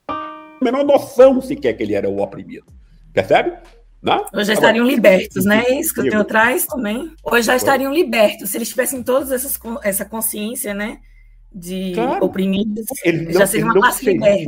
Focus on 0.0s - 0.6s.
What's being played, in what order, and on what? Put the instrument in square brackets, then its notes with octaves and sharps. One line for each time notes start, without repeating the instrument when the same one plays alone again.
[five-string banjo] D#4 [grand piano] D6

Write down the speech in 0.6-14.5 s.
a menor noção sequer que ele era o oprimido. Percebe? Né? Hoje já estariam Agora, libertos, né? É isso que o teu traz também. Hoje já estariam libertos, se eles tivessem toda essa consciência, né? De claro. oprimidos. Ele já seria uma classe liberta.